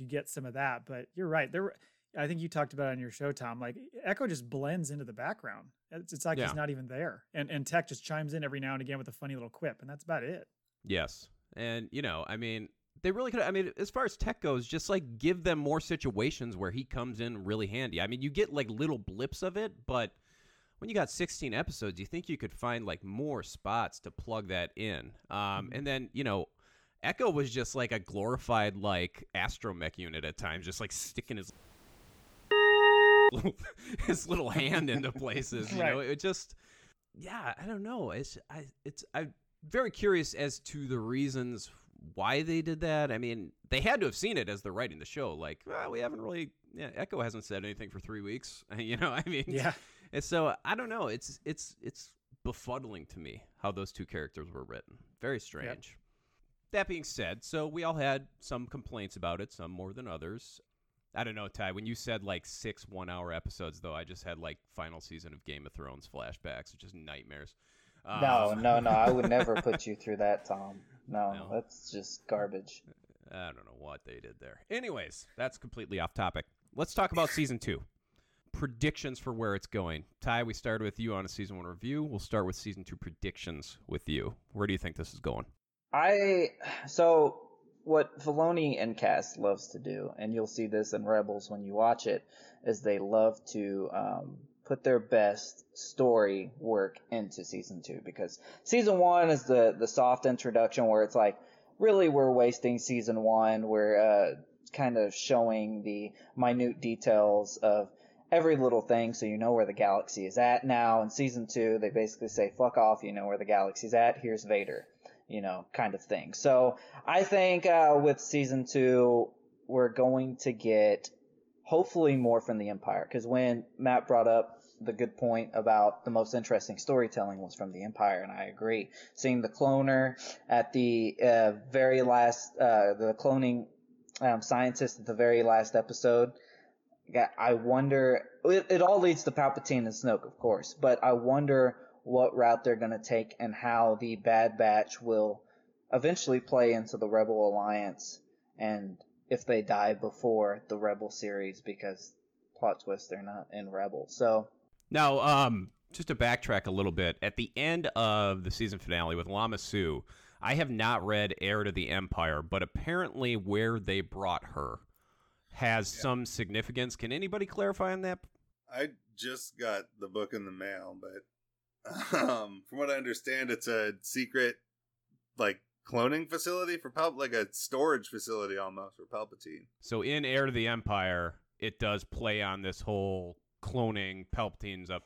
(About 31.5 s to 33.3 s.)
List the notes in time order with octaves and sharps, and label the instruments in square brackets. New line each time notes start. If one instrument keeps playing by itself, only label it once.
[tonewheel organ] G#4 A#5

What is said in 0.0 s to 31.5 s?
You get some of that, but you're right. There, were, I think you talked about it on your show, Tom. Like Echo just blends into the background. It's, it's like Yeah. he's not even there, and and Tech just chimes in every now and again with a funny little quip, and that's about it. Yes, and you know, I mean, they really could. I mean, as far as tech goes, just like give them more situations where he comes in really handy. I mean, you get like little blips of it, but when you got 16 episodes, you think you could find like more spots to plug that in. Um, and then you know, Echo was just like a glorified like astromech unit at times, just like sticking his